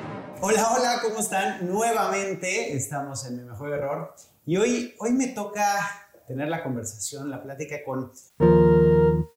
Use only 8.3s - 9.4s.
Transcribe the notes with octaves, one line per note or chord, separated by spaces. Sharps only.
D#2 F3 A#4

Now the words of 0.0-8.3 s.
Hola, hola, ¿cómo están? Nuevamente estamos en mi mejor error y hoy, hoy me toca tener la conversación, la plática con